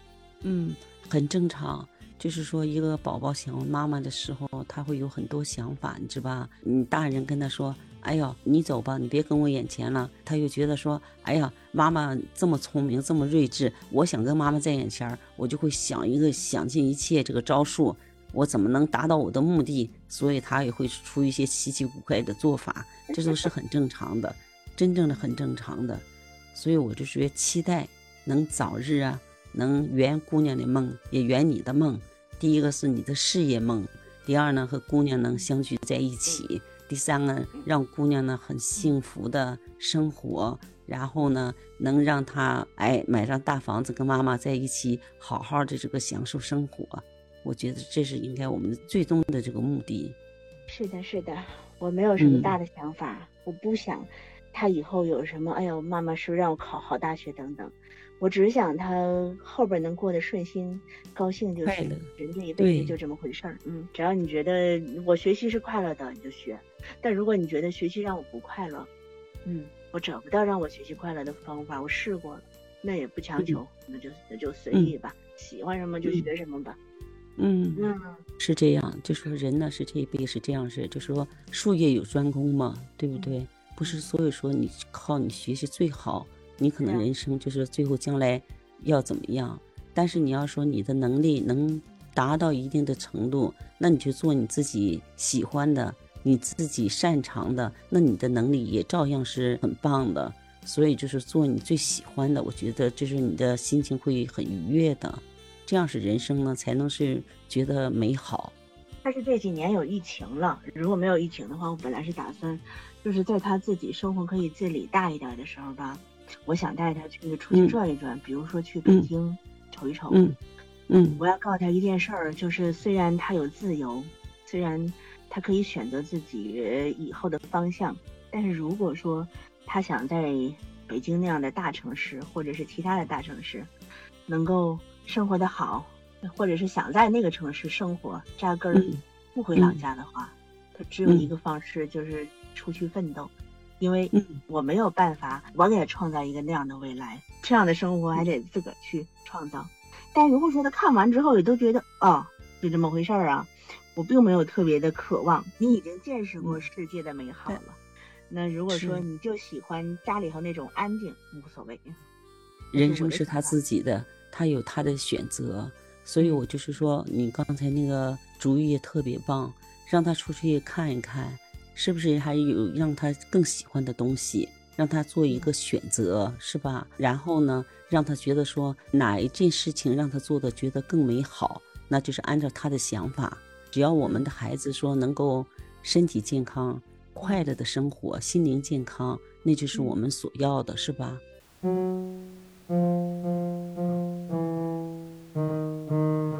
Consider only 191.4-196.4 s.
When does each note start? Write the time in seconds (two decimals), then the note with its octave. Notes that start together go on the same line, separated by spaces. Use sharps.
191.64 F#3
192.70 F3
193.24 F3
193.77 F3
194.30 E3
195.36 D#3
195.89 D#3